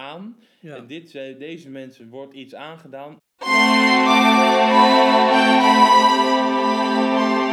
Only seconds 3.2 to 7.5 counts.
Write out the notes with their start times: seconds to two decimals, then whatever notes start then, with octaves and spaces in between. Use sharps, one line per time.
3.45 A3 C4 F#4 C6
4.07 D6
4.68 B5
5.31 G5
5.61 B5
5.93 A3 C4 G4
6.54 B5
7.16 C6